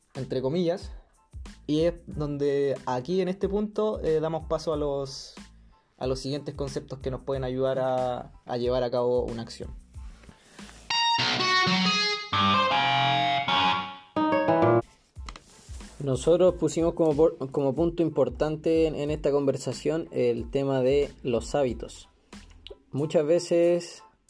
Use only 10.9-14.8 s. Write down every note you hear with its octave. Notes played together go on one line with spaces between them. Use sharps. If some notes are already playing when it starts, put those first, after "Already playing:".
A#5
B1
F#4
F#3
G#4
G2
C5
F5 G#5
F#2 C#4
D#4
C#5
E3
A#2